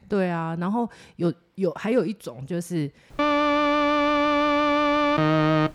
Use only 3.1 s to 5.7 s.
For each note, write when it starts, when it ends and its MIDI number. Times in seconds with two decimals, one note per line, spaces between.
3.19 5.16 62
5.18 5.66 51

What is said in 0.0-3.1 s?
对啊，然后有有还有一种就是